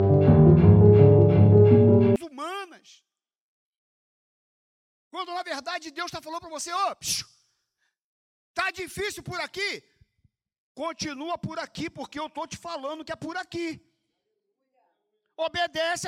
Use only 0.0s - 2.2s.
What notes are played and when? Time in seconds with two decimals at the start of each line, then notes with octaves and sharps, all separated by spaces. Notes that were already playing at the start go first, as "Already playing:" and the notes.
Already playing: G2
0.09 D3
0.27 D#2
0.46 F3
0.63 G#2
0.81 G#3
0.99 D3
1.18 F3
1.36 G#2
1.52 G#3
1.71 A#2
1.88 G3